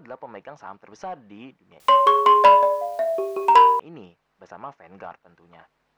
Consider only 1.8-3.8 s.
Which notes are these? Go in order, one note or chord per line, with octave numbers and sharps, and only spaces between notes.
C#5 C6
G#4 C#6
G#4 C6
D5 B5
D5
F5
E5
G4
G4
A#5
A#4 B5